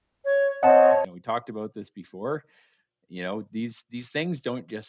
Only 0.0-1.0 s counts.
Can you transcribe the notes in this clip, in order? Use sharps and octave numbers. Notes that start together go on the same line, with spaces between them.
C#5
C4 C#5 D#5 F#5 A5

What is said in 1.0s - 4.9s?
know we talked about this before you know these these things don't just